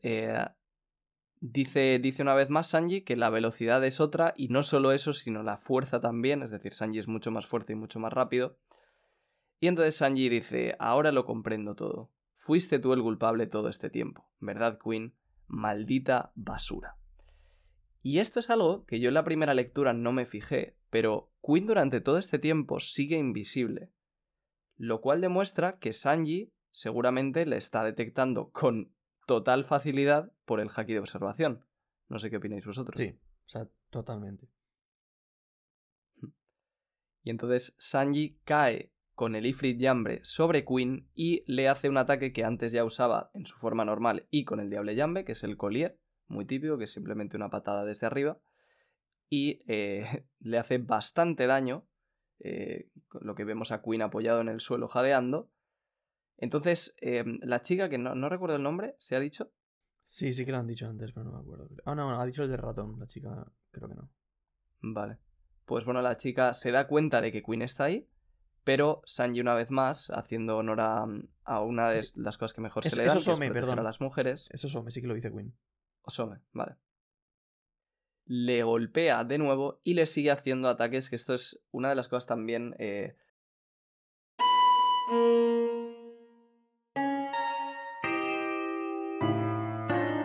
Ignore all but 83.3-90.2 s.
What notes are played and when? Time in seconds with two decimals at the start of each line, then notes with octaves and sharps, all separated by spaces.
84.39 B5
85.08 A#3
86.96 C#4
87.33 A#5
88.04 E4 G4 C5 D#5
89.21 A2 D#4 F5 B5
89.90 D4 D#4 F4 C#5 G#5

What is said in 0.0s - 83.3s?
eh, dice, dice una vez más Sanji que la velocidad es otra y no solo eso, sino la fuerza también. Es decir, Sanji es mucho más fuerte y mucho más rápido. Y entonces Sanji dice, ahora lo comprendo todo. Fuiste tú el culpable todo este tiempo, ¿verdad, Queen? Maldita basura. Y esto es algo que yo en la primera lectura no me fijé, pero Queen durante todo este tiempo sigue invisible. Lo cual demuestra que Sanji seguramente le está detectando con total facilidad por el haki de observación. No sé qué opináis vosotros. Sí, o sea, totalmente. Y entonces Sanji cae con el Ifrit Yambe sobre Queen y le hace un ataque que antes ya usaba en su forma normal y con el Diable Yambe, que es el collier, muy típico, que es simplemente una patada desde arriba. Y eh, le hace bastante daño, eh, lo que vemos a Queen apoyado en el suelo jadeando. Entonces, eh, la chica, que no, no recuerdo el nombre, se ha dicho, Sí, sí que lo han dicho antes, pero no me acuerdo. Ah, no, ha dicho el de ratón, la chica, creo que no. Vale. Pues bueno, la chica se da cuenta de que Queen está ahí, pero Sanji una vez más, haciendo honor a, a una de Sí. las cosas que mejor Eso- se le dan, eso que es Some, proteger perdón. a las mujeres, Eso es hombre, sí que lo dice Queen. Osome, vale. Le golpea de nuevo y le sigue haciendo ataques, que esto es una de las cosas también eh,